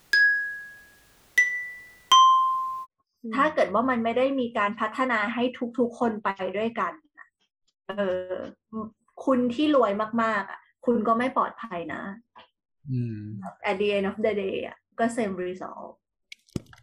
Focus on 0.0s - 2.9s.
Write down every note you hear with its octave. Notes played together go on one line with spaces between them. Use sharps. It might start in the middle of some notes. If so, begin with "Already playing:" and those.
G#6
B6
C6